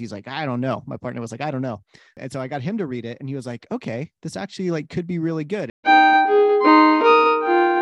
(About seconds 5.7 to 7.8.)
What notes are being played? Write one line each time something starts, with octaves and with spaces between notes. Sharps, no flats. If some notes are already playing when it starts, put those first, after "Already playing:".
D#4 G5
G#4
D#4 C6
A#4 D#6
F4 G5